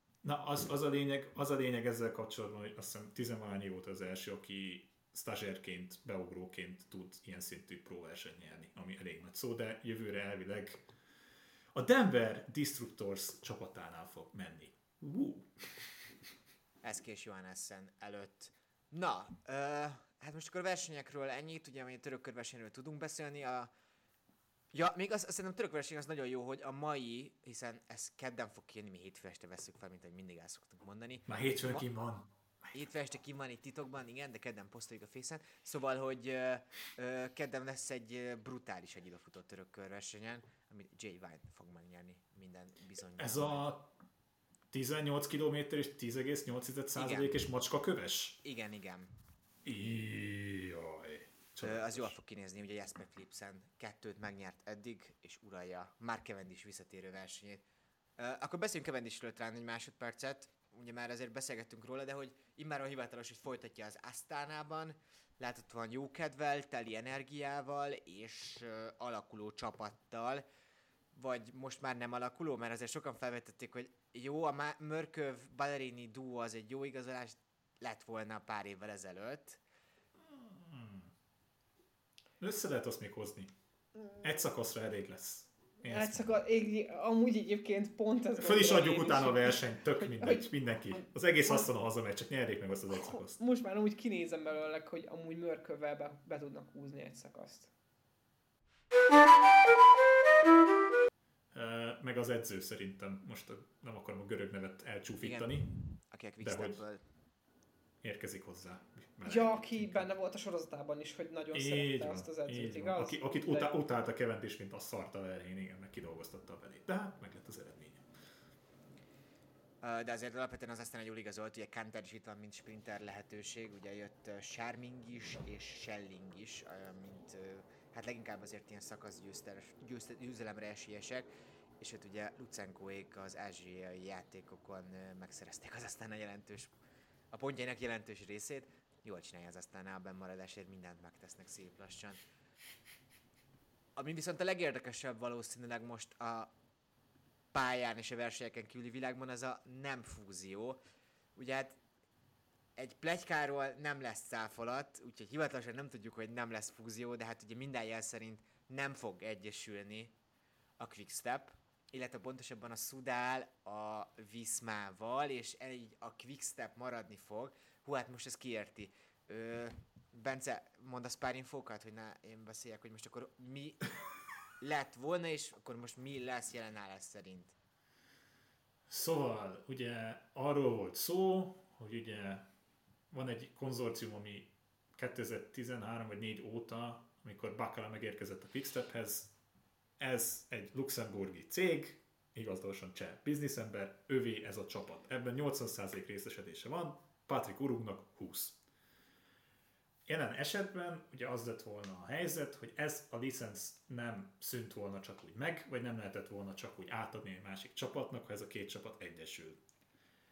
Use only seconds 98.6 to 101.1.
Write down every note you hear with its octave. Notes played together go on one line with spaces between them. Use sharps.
B4
D4
B5
G5
A#4
B5
C5
D#5
E4
G4
B4